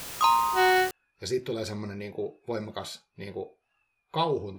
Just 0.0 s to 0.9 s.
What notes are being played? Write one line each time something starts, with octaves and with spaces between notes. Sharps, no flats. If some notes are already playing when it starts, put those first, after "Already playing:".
A#5 C6 D#6
F#4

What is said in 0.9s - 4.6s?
Ja sitten tulee semmoinen niin kuin voimakas niin kuin kauhun